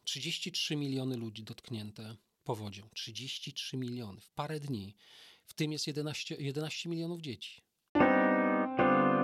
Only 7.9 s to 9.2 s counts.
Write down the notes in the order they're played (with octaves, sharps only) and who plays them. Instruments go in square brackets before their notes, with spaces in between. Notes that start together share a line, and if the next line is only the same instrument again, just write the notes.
[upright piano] D4
[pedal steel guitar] G3 B3 D#4 [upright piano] C4
[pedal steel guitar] D3 G3 B3 D4 F4 [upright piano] C4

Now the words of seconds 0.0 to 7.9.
33 miliony ludzi dotknięte powodzią. 33 miliony w parę dni. W tym jest 11, 11 milionów dzieci.